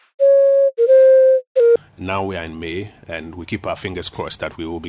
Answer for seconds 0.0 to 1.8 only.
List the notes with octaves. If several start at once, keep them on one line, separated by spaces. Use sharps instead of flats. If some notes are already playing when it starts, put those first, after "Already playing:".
C#5
A#4
C5
C5
A#4